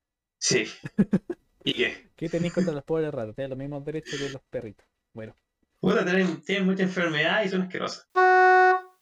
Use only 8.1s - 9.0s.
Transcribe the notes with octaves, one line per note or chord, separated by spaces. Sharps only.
F#4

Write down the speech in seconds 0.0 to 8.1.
Sí. ¿Y qué? ¿Qué tenéis contra los pobres ratos? Tienen los mismos derechos que los perritos. Bueno. Puta, tienen, tienen mucha enfermedad y son asquerosas.